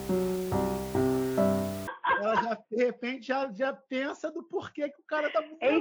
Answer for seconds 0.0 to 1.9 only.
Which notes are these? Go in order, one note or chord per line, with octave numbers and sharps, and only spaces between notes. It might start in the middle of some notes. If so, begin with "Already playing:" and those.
Already playing: C2
F#3
C2
C3
G2 E5